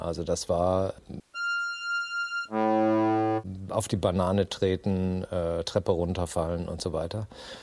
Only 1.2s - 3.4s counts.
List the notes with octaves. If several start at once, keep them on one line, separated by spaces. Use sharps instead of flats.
F6
A2